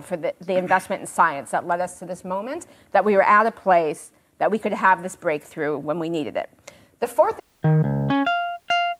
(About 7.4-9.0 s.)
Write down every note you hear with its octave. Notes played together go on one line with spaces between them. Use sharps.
D#3
C#2
C#4
F5
F5